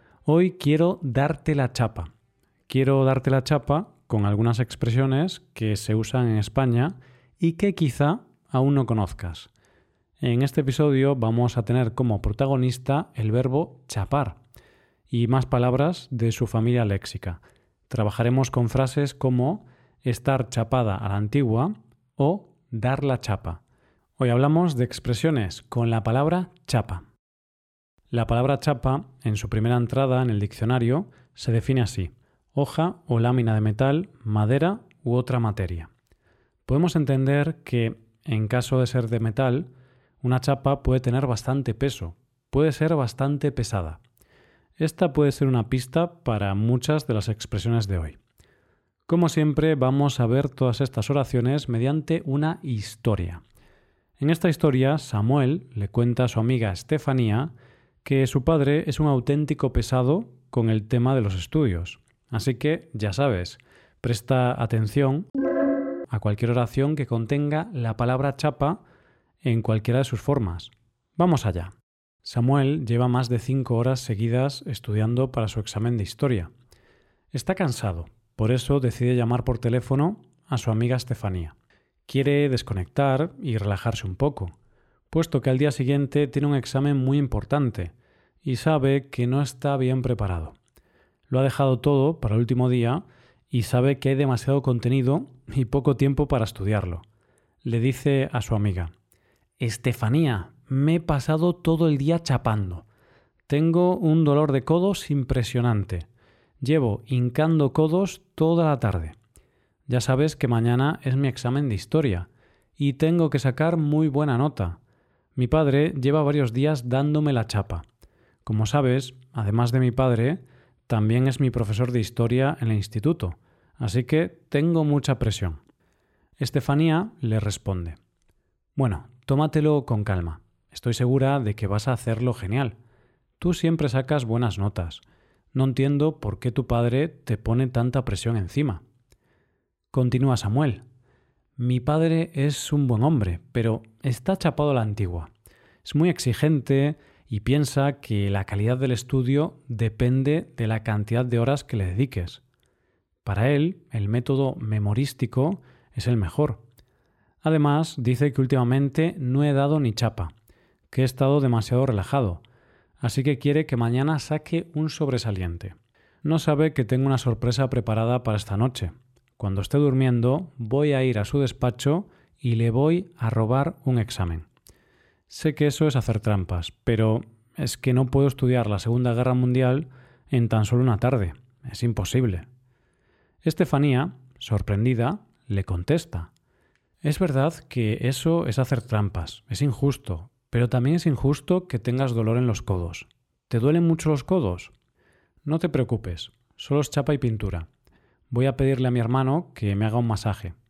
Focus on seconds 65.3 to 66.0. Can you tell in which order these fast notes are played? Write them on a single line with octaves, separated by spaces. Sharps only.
C#4 C5 F4 E5 C#5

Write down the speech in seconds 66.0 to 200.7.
a cualquier oración que contenga la palabra chapa en cualquiera de sus formas. Vamos allá. Samuel lleva más de cinco horas seguidas estudiando para su examen de historia. Está cansado, por eso decide llamar por teléfono a su amiga Estefanía. Quiere desconectar y relajarse un poco, puesto que al día siguiente tiene un examen muy importante y sabe que no está bien preparado. Lo ha dejado todo para el último día y sabe que hay demasiado contenido y poco tiempo para estudiarlo. Le dice a su amiga, Estefanía, me he pasado todo el día chapando. Tengo un dolor de codos impresionante. Llevo hincando codos toda la tarde. Ya sabes que mañana es mi examen de historia y tengo que sacar muy buena nota. Mi padre lleva varios días dándome la chapa. Como sabes, además de mi padre, también es mi profesor de historia en el instituto, así que tengo mucha presión. Estefanía le responde Bueno, tómatelo con calma. Estoy segura de que vas a hacerlo genial. Tú siempre sacas buenas notas. No entiendo por qué tu padre te pone tanta presión encima. Continúa Samuel. Mi padre es un buen hombre, pero está chapado a la antigua. Es muy exigente y piensa que la calidad del estudio depende de la cantidad de horas que le dediques. Para él, el método memorístico es el mejor. Además, dice que últimamente no he dado ni chapa, que he estado demasiado relajado, así que quiere que mañana saque un sobresaliente. No sabe que tengo una sorpresa preparada para esta noche. Cuando esté durmiendo, voy a ir a su despacho y le voy a robar un examen. Sé que eso es hacer trampas, pero es que no puedo estudiar la Segunda Guerra Mundial en tan solo una tarde. Es imposible. Estefanía, sorprendida, le contesta. Es verdad que eso es hacer trampas, es injusto, pero también es injusto que tengas dolor en los codos. ¿Te duelen mucho los codos? No te preocupes, solo es chapa y pintura. Voy a pedirle a mi hermano que me haga un masaje,